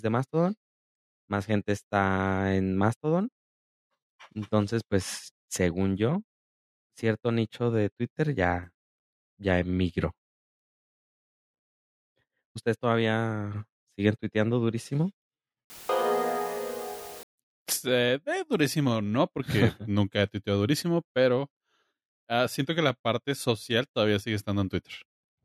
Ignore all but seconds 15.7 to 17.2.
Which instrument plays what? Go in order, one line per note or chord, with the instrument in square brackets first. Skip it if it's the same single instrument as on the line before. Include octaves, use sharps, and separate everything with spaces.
[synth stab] F3 A#3 B3 G#4 C5 D#5